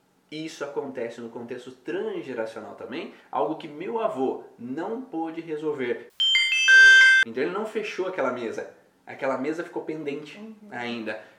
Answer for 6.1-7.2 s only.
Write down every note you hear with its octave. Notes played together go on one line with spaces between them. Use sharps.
G7
C7
E7
G6
G7
C7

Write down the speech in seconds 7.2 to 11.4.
Então ele não fechou aquela mesa. Aquela mesa ficou pendente uhum. ainda.